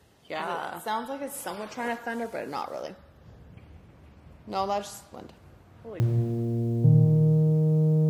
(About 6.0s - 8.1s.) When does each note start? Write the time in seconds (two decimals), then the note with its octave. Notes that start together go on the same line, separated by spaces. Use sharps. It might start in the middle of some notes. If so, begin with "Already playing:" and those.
Already playing: A#2
6.84 D#3